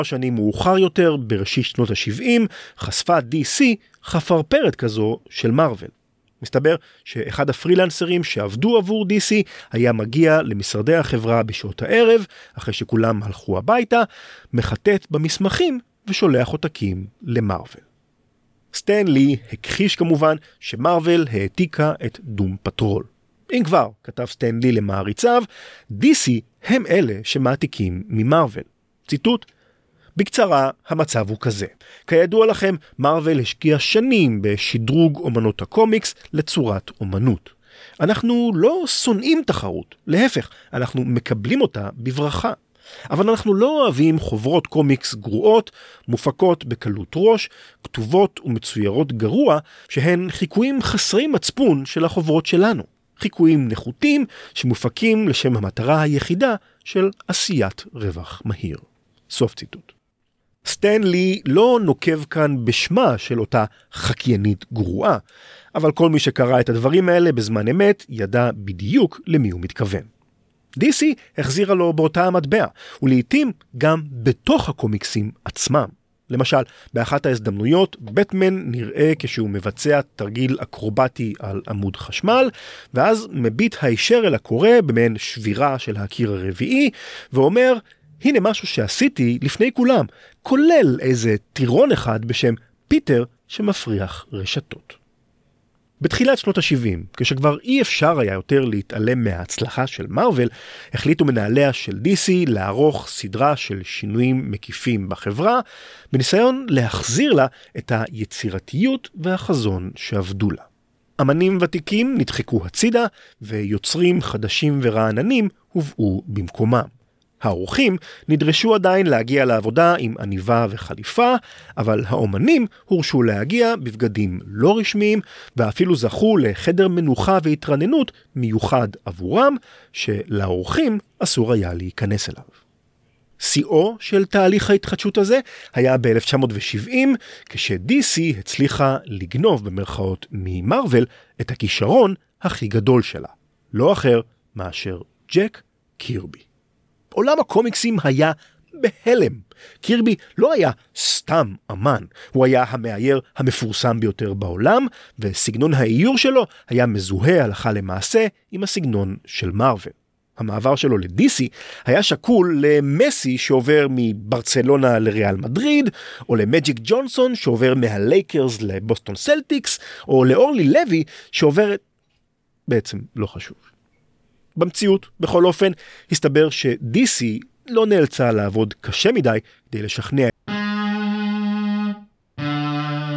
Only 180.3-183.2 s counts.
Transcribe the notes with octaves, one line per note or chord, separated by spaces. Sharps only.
G#3
D3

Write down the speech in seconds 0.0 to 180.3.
שנים מאוחר יותר, בראשית שנות ה-70, חשפה DC חפרפרת כזו של מארוול. מסתבר שאחד הפרילנסרים שעבדו עבור DC היה מגיע למשרדי החברה בשעות הערב, אחרי שכולם הלכו הביתה, מחטט במסמכים ושולח עותקים למארוול. סטן לי הכחיש כמובן שמארוול העתיקה את Doom Patrol. אם כבר, כתב סטן לי למעריציו, DC הם אלה שמעתיקים ממארוול. ציטוט בקצרה, המצב הוא כזה. כידוע לכם, מארוול השקיעה שנים בשדרוג אומנות הקומיקס לצורת אומנות. אנחנו לא שונאים תחרות, להפך, אנחנו מקבלים אותה בברכה. אבל אנחנו לא אוהבים חוברות קומיקס גרועות, מופקות בקלות ראש, כתובות ומצוירות גרוע, שהן חיקויים חסרי מצפון של החוברות שלנו. חיקויים נחותים שמופקים לשם המטרה היחידה של עשיית רווח מהיר. סוף ציטוט. סטן לי לא נוקב כאן בשמה של אותה חקיינית גרועה, אבל כל מי שקרא את הדברים האלה בזמן אמת ידע בדיוק למי הוא מתכוון. DC החזירה לו באותה המטבע, ולעיתים גם בתוך הקומיקסים עצמם. למשל, באחת ההזדמנויות, בטמן נראה כשהוא מבצע תרגיל אקרובטי על עמוד חשמל, ואז מביט הישר אל הקורא במעין שבירה של הקיר הרביעי, ואומר, הנה משהו שעשיתי לפני כולם, כולל איזה טירון אחד בשם פיטר שמפריח רשתות. בתחילת שנות ה-70, כשכבר אי אפשר היה יותר להתעלם מההצלחה של מארוול, החליטו מנהליה של DC לערוך סדרה של שינויים מקיפים בחברה, בניסיון להחזיר לה את היצירתיות והחזון שאבדו לה. אמנים ותיקים נדחקו הצידה, ויוצרים חדשים ורעננים הובאו במקומם. האורחים נדרשו עדיין להגיע לעבודה עם עניבה וחליפה, אבל האומנים הורשו להגיע בבגדים לא רשמיים, ואפילו זכו לחדר מנוחה והתרננות מיוחד עבורם, שלאורחים אסור היה להיכנס אליו. שיאו של תהליך ההתחדשות הזה היה ב-1970, כש-DC הצליחה לגנוב במרכאות ממרוויל את הכישרון הכי גדול שלה, לא אחר מאשר ג'ק קירבי. עולם הקומיקסים היה בהלם. קירבי לא היה סתם אמן, הוא היה המאייר המפורסם ביותר בעולם, וסגנון האיור שלו היה מזוהה הלכה למעשה עם הסגנון של מארוול. המעבר שלו ל DC היה שקול למסי שעובר מברצלונה לריאל מדריד, או למג'יק ג'ונסון שעובר מהלייקרס לבוסטון סלטיקס, או לאורלי לוי שעוברת... בעצם לא חשוב. במציאות, בכל אופן, הסתבר ש-DC לא נאלצה לעבוד קשה מדי כדי לשכנע